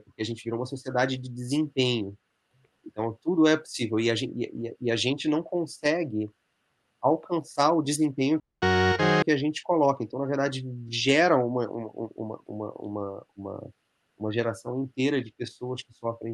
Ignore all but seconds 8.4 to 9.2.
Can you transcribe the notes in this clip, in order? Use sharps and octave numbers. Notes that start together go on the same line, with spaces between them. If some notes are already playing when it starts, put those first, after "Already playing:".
F#2 F#4 A#4
D#3 F#3 G#4 C5